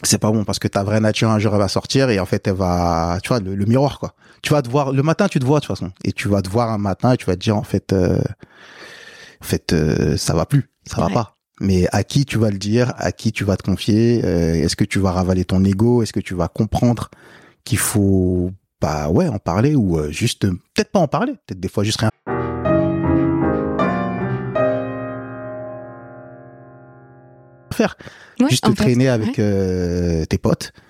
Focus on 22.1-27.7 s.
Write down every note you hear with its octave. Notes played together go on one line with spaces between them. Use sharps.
E2 B2 G3 A#3
F#2 C#3 E3 D#5
F2 C#3 E3
D#2 D#3 G#3 C4 D#4
A#2 F#3 B3 D4 F4 D5
C2 B2 G3
A#2 G3 C4 D#5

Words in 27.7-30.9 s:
faire, juste te traîner avec tes potes